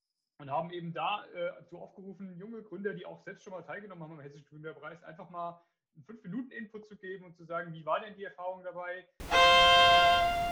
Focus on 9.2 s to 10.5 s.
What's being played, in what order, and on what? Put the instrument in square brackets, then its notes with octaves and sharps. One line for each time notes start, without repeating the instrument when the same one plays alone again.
[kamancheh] C5 [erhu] F5